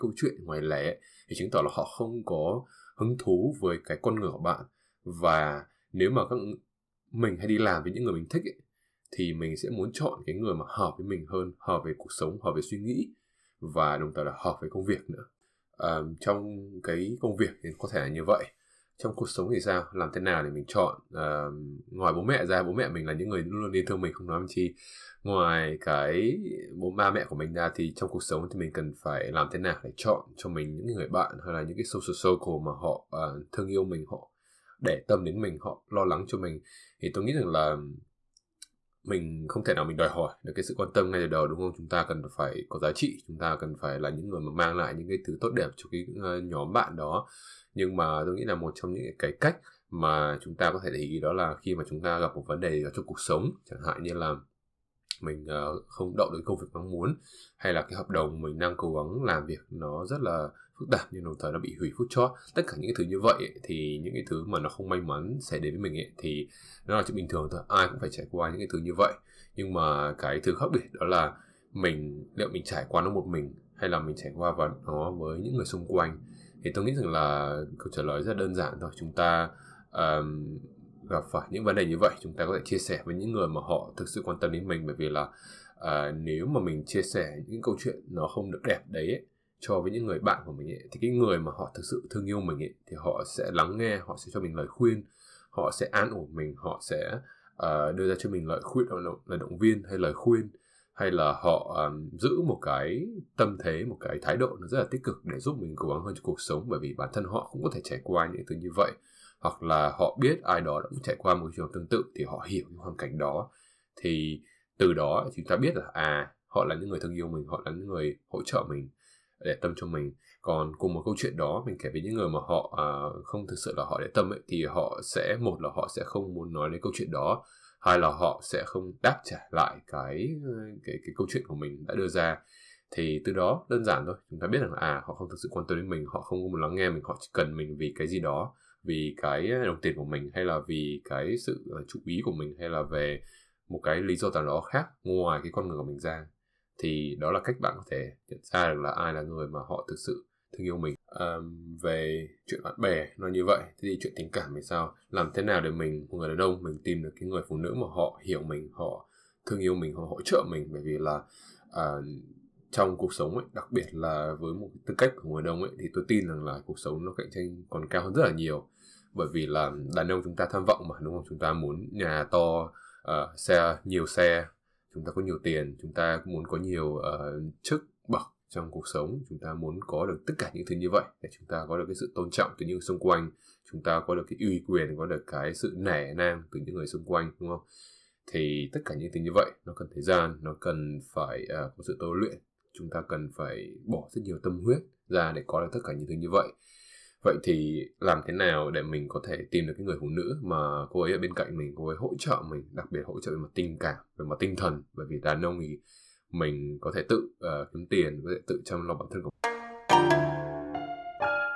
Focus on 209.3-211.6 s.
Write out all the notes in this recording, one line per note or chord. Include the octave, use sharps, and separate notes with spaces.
A#3
F2 D3 F3 G3 G5 A#5
D2 E4
F5
D5 G#5 F6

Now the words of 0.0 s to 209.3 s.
câu chuyện ngoài lẻ thì chứng tỏ là họ không có hứng thú với cái con người của bạn. Và nếu mà các mình hay đi làm với những người mình thích ấy, thì mình sẽ muốn chọn cái người mà hợp với mình hơn hợp về cuộc sống hợp về suy nghĩ và đồng thời là hợp với công việc nữa. À, trong cái công việc thì có thể là như vậy trong cuộc sống thì sao? Làm thế nào để mình chọn uh, ngoài bố mẹ ra? Bố mẹ mình là những người luôn luôn yêu thương mình không nói chi. Ngoài cái bố ba mẹ của mình ra thì trong cuộc sống thì mình cần phải làm thế nào để chọn cho mình những người bạn hay là những cái social circle mà họ uh, thương yêu mình họ để tâm đến mình họ lo lắng cho mình? Thì tôi nghĩ rằng là mình không thể nào mình đòi hỏi được cái sự quan tâm ngay từ đầu, đúng không? Chúng ta cần phải có giá trị, chúng ta cần phải là những người mà mang lại những cái thứ tốt đẹp cho cái ờ, nhóm bạn đó. Nhưng mà tôi nghĩ là một trong những cái cách mà chúng ta có thể để ý đó là khi mà chúng ta gặp một vấn đề ở trong cuộc sống, chẳng hạn như là mình uh, không đậu được công việc mong muốn hay là cái hợp đồng mình đang cố gắng làm việc nó rất là phức tạp nhưng đồng thời nó bị hủy phút chót. Tất cả những cái thứ như vậy ấy, thì những cái thứ mà nó không may mắn sẽ đến với mình ấy, thì nó là chuyện bình thường thôi ai cũng phải trải qua những cái thứ như vậy. Nhưng mà cái thứ khác biệt đó là mình liệu mình trải qua nó một mình hay là mình trải qua và nó với những người xung quanh? Thì tôi nghĩ rằng là câu trả lời rất đơn giản thôi. Chúng ta um, gặp phải những vấn đề như vậy chúng ta có thể chia sẻ với những người mà họ thực sự quan tâm đến mình. Bởi vì là uh, nếu mà mình chia sẻ những câu chuyện nó không được đẹp đấy ấy, cho với những người bạn của mình ấy, thì cái người mà họ thực sự thương yêu mình ấy, thì họ sẽ lắng nghe họ sẽ cho mình lời khuyên họ sẽ an ủi mình họ sẽ uh, đưa ra cho mình lời khuyên lời động viên hay lời khuyên hay là họ um, giữ một cái tâm thế một cái thái độ nó rất là tích cực để giúp mình cố gắng hơn trong cuộc sống. Bởi vì bản thân họ cũng có thể trải qua những thứ như vậy hoặc là họ biết ai đó đã cũng trải qua một trường tương tự thì họ hiểu cái hoàn cảnh đó thì từ đó chúng ta biết là à họ là những người thương yêu mình họ là những người hỗ trợ mình để tâm cho mình. Còn cùng một câu chuyện đó mình kể với những người mà họ à, không thực sự là họ để tâm ấy thì họ sẽ một là họ sẽ không muốn nói đến câu chuyện đó hai là họ sẽ không đáp trả lại cái cái cái câu chuyện của mình đã đưa ra. Thì từ đó đơn giản thôi chúng ta biết rằng là à họ không thực sự quan tâm đến mình họ không muốn lắng nghe mình họ chỉ cần mình vì cái gì đó vì cái ờ, đồng tiền của mình hay là vì cái sự ờ, chú ý của mình hay là về một cái lý do nào đó khác ngoài cái con người của mình ra thì đó là cách bạn có thể nhận ra được là ai là người mà họ thực sự thương yêu mình. Um, về chuyện bạn bè nó như vậy thì chuyện tình cảm thì sao? Làm thế nào để mình một người đàn ông mình tìm được cái người phụ nữ mà họ hiểu mình họ thương yêu mình họ hỗ trợ mình? Bởi vì là uh, trong cuộc sống ấy, đặc biệt là với một tư cách của người đông ấy thì tôi tin rằng là cuộc sống nó cạnh tranh còn cao hơn rất là nhiều. Bởi vì là đàn ông chúng ta tham vọng mà đúng không? Chúng ta muốn nhà to uh, xe nhiều xe chúng ta có nhiều tiền chúng ta muốn có nhiều uh, chức bậc trong cuộc sống chúng ta muốn có được tất cả những thứ như vậy để chúng ta có được cái sự tôn trọng từ những người xung quanh chúng ta có được cái uy quyền có được cái sự nể nang từ những người xung quanh đúng không? Thì tất cả những thứ như vậy nó cần thời gian nó cần phải uh, có sự tôi luyện chúng ta cần phải bỏ rất nhiều tâm huyết ra để có được tất cả những thứ như vậy. Vậy thì làm thế nào để mình có thể tìm được cái người phụ nữ mà cô ấy ở bên cạnh mình cô ấy hỗ trợ mình đặc biệt hỗ trợ về mặt tình cảm về mặt tinh thần? Bởi vì đàn ông thì mình có thể tự uh, kiếm tiền có thể tự chăm lo bản thân của